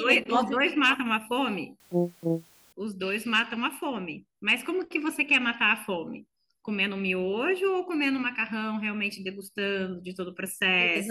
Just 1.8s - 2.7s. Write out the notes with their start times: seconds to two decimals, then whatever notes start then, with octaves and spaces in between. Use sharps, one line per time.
1.93 F3
2.24 E3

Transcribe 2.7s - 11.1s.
Os dois matam a fome. Mas como que você quer matar a fome? Comendo miojo ou comendo macarrão, realmente degustando de todo o processo?